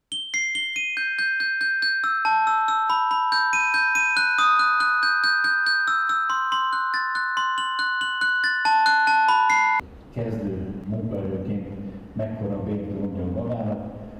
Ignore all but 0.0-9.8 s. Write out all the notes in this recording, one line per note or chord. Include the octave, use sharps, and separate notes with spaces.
G7
C7
G7
D#7
G6
G6
G6
G6
G6
E6
A5
E6
E6
B5
B5
G6
D#7
G6
D#7
F#6
D#6
F#6
F#6
G6
G6
G6
G6
E6
E6
C6
C6
F#6
A6
F#6
C6
F#7
F#6
F#7
F#6
A6
A5
F#6
A5
B5
C7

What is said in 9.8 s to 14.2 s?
kezdő munkaerőként mekkora bért mondjon magának,